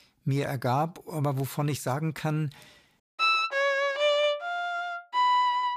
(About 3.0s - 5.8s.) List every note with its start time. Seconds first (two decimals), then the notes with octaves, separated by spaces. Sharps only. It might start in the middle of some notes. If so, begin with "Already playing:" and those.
3.20 E6
3.53 C#5
3.98 D5
4.42 F5
5.14 B5